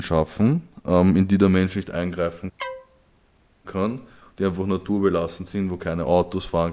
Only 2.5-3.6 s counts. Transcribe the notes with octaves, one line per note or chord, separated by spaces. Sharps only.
C5 B5 C7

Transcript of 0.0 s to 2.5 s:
schaffen, ähm, in die der Mensch nicht eingreifen